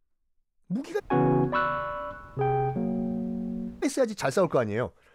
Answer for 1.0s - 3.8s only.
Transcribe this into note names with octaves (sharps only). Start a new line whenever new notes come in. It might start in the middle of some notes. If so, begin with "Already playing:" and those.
C#3 E3 B3 C#4 F#4 G#5
D5 B5 C#6 E6 F#6
C3 G#4 G5
F#3 A#3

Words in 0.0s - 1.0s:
무기가